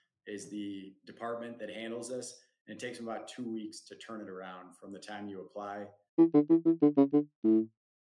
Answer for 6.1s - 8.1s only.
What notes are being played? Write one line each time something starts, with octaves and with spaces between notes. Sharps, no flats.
E3
D3
E3
E3
D3
C#3
D3
A2